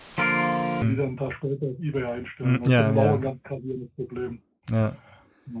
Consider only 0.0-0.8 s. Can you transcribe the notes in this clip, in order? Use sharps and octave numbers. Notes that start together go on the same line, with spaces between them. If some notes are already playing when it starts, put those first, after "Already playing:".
D3 F3 A#3 F4 A#4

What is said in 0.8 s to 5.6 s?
und die dann einen Tag später auf Ebay einstellen. Das ja, ist ja. auch ein ganz gravierendes Problem. Ja.